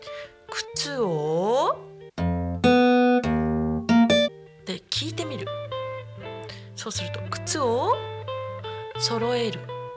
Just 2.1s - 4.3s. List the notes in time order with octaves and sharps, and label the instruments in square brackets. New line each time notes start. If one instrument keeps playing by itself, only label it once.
[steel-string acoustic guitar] F2
B3
D#2
A#3
D5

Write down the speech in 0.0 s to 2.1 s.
靴を